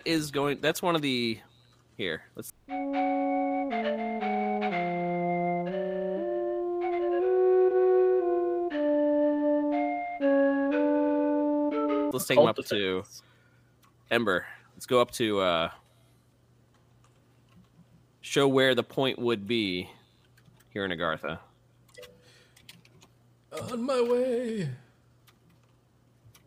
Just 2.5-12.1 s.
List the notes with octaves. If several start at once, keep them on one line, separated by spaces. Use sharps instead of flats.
C#4 F#5
F#5
A3 F5
D5
F5
G#3 F#5
F#5
F3 F5
C#5
F#3 D5
F4
F#5
F5
D5
C#5
F#4 B4
F#4
F4
D4 D5
F5
C#4 C#5
D4 B4
D4 A4
G#4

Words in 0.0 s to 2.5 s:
is going. That's one of the. Here, let's